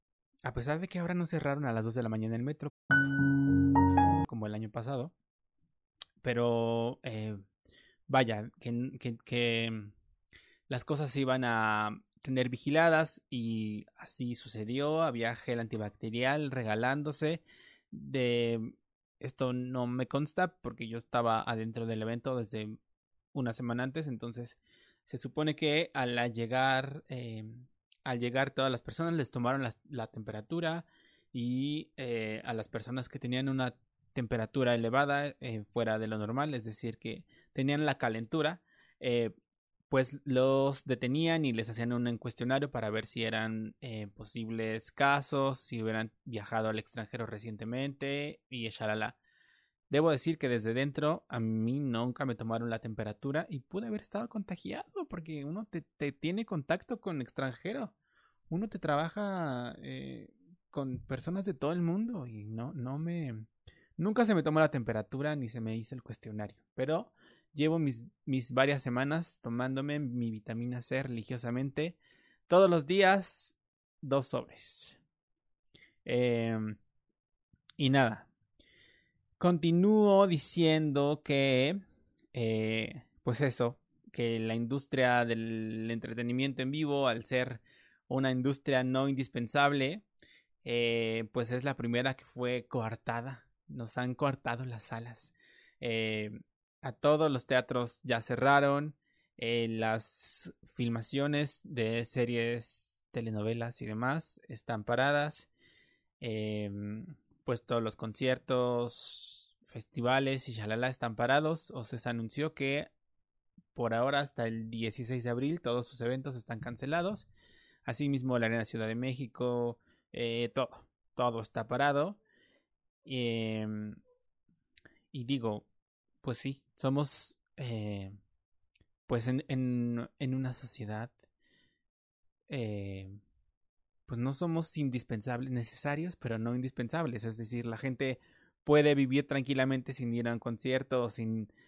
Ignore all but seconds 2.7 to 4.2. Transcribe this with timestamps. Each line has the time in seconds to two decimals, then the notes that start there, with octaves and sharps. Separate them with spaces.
2.90 C#3 F#6
3.18 C#3
3.47 F#2
3.75 F#2 A#5
3.97 G#5
4.04 D#3